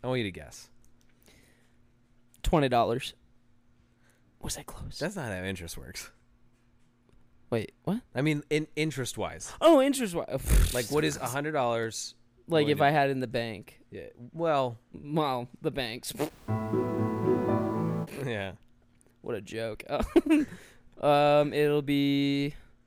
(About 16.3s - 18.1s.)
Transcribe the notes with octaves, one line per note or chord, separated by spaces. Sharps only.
A2 E5
F#3 B3 E4
A2
F#3 B3 E4
A2 D5
E3 A3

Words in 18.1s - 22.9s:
yeah. what a joke. um, it'll be.